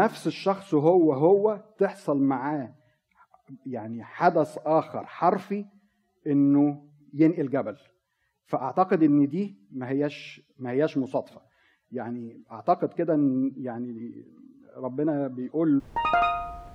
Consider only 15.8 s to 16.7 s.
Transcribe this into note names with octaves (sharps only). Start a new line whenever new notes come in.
A#5
D#6
F5
D#6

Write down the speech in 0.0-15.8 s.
نفس الشخص هو هو تحصل معاه يعني حدث آخر حرفي إنه ينقل جبل. فأعتقد إن دي ما هياش ما هياش مصادفة. يعني أعتقد كده إن يعني ربنا بيقول